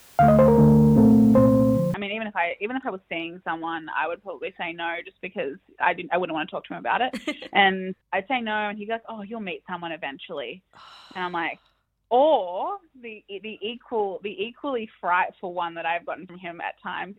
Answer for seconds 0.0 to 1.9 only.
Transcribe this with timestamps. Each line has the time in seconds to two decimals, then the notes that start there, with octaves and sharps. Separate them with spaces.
0.19 D2 D3 A3 F5
0.28 D#5
0.39 C5
0.48 A#4
0.58 D2 D3 A3
0.96 C2 A#2 A3 C4
1.35 C2 A#2 A3 C4 C5
1.76 D3 F3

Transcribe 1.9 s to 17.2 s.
I mean, even if I even if I was seeing someone, I would probably say no, just because I didn't. I wouldn't want to talk to him about it. and I'd say no, and he goes, "Oh, you'll meet someone eventually." And I'm like, or the the equal the equally frightful one that I've gotten from him at times